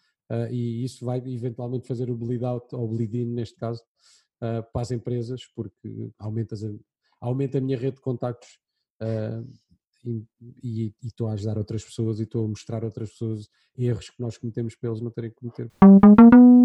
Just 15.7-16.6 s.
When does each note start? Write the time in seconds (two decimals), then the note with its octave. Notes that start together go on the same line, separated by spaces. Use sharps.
15.82 G3
16.03 G#3
16.18 A#3
16.32 B3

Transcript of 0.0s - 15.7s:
uh, e isso vai eventualmente fazer o bleed out ou bleed in neste caso uh, para as empresas porque aumenta, aumenta a minha rede de contactos e estou a ajudar outras pessoas e estou a mostrar a outras pessoas erros que nós cometemos para eles não terem que cometer.